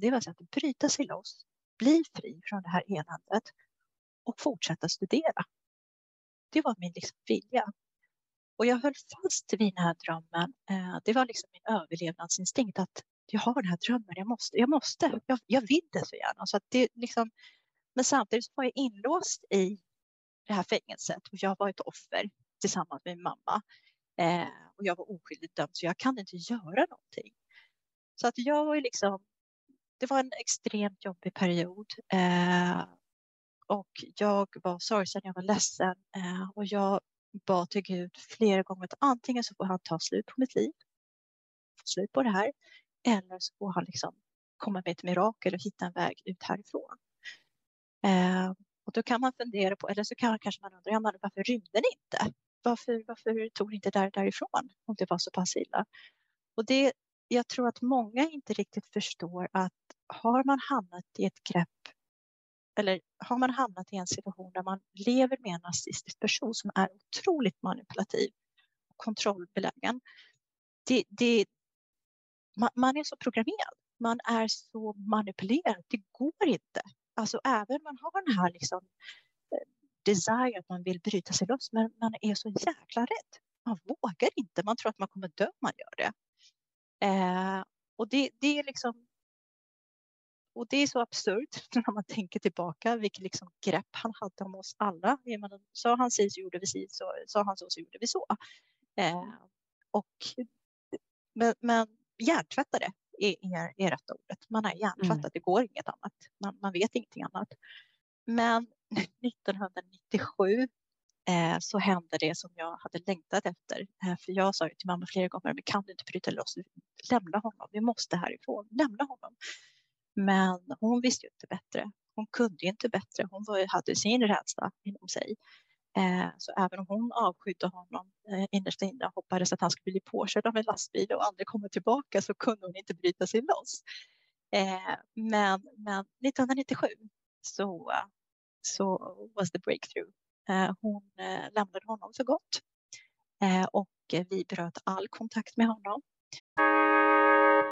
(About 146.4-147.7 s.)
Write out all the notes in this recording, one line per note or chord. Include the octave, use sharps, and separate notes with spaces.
D#4 G#4 C#5